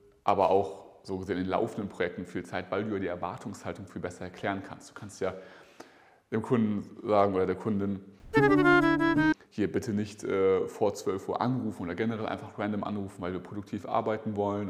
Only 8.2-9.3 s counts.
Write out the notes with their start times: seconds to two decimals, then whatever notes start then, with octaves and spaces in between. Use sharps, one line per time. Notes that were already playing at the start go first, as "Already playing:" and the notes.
8.34 A4
8.36 C#3
8.41 G#4
8.47 D3 G4
8.57 F#4
8.64 F4
8.81 E4
8.99 E4
9.16 D#3 D#4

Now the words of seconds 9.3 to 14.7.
hier bitte nicht äh, vor 12 Uhr anrufen oder generell einfach random anrufen, weil wir produktiv arbeiten wollen.